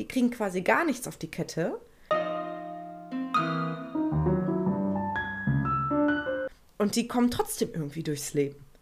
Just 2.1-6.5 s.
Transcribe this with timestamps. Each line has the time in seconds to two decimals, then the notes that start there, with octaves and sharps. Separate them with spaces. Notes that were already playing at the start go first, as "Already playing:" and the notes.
2.11 F3 D#4 F4 D#5 D#6
3.11 C4
3.34 E3 A#3 D#6 F6
3.95 D#4
4.12 D#2
4.26 F#3
4.47 E4
4.66 G2
4.95 A5
5.16 G#6
5.47 C#2
5.65 E6
5.91 D4
6.08 F#6
6.26 C5